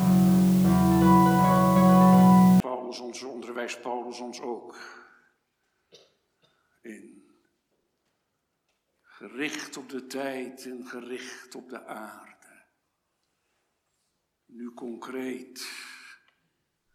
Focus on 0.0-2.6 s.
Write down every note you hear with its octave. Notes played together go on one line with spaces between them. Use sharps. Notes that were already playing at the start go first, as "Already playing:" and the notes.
Already playing: E1 C#3 F#3
C#3
E2
A4
F#3 B4
B4
E1
C#5
B4
F#3 C#5
B4
A4
B2 B4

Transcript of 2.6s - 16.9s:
Paulus ons, onderwijst Paulus ons ook in. Gericht op de tijd en gericht op de aarde. Nu concreet.